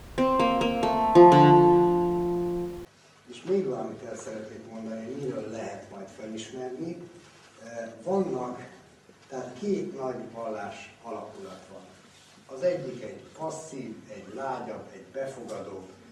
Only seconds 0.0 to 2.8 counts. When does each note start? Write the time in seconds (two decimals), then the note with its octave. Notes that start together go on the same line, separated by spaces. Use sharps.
0.18 C4
0.39 A#3
0.61 A#3
0.83 A3
1.15 F3
1.32 D3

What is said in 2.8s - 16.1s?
És még valamit el szeretnék mondani, hogy miről lehet majd felismerni. Eh, vannak, tehát két nagy vallás alakulat van. Az egyik egy passzív, egy lágyabb, egy befogadó,